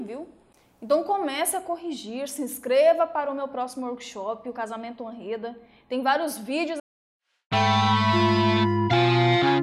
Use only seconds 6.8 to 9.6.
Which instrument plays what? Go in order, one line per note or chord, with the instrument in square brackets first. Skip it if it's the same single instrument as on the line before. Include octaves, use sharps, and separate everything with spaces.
[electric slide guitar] G#2 [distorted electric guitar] A3 [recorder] G5 [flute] B5
[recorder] F4
[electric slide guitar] B2 G#5 [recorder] F4 [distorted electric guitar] F5 A5
[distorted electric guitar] C#3 [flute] G#5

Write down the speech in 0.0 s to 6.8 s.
viu? Então comece a corrigir, se inscreva para o meu próximo workshop, o Casamento Honreda. Tem vários vídeos